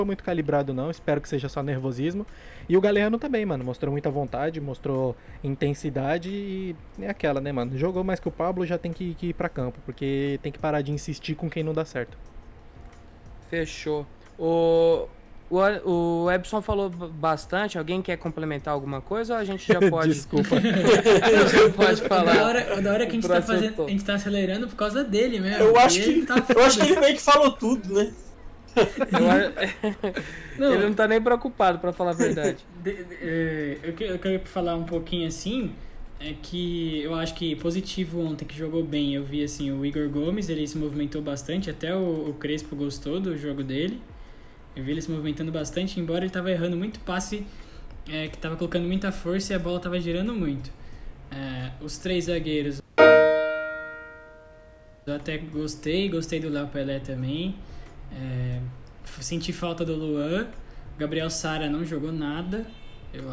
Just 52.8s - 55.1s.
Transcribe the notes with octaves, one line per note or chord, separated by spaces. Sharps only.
D#4 A#4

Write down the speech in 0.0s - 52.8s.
muito calibrado, não. Espero que seja só nervosismo. E o Galeano também, mano. Mostrou muita vontade, mostrou intensidade e é aquela, né, mano? Jogou mais que o Pablo, já tem que, que ir pra campo, porque tem que parar de insistir com quem não dá certo. Fechou. O, o, o Ebson falou bastante. Alguém quer complementar alguma coisa ou a gente já pode. Desculpa. já pode falar. Da hora, da hora que a gente, tá fazendo, a gente tá acelerando por causa dele mesmo. Eu acho que, ele tá eu acho que ele meio que falou tudo, né? Não. Ele não tá nem preocupado, pra falar a verdade. De- de- é, eu, eu quero falar um pouquinho assim. É que eu acho que positivo ontem que jogou bem. Eu vi assim o Igor Gomes, ele se movimentou bastante. Até o, o Crespo gostou do jogo dele. Eu vi ele se movimentando bastante, embora ele tava errando muito passe é, que tava colocando muita força e a bola tava girando muito. É, os três zagueiros